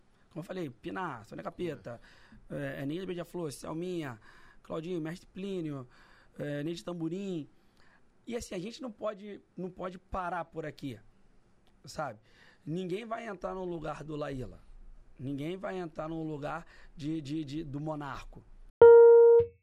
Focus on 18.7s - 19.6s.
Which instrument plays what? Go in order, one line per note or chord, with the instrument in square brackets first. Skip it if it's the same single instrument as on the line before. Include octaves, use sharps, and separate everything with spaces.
[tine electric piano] A#4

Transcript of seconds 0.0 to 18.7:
Como eu falei, Pinar, Sônia Capeta, é, é Neide Beija-Flor, Selminha, Claudinho, Mestre Plínio, é, Neide Tamborim. E assim, a gente não pode, não pode parar por aqui, sabe? Ninguém vai entrar no lugar do Laíla. Ninguém vai entrar no lugar de, de, de- do Monarco.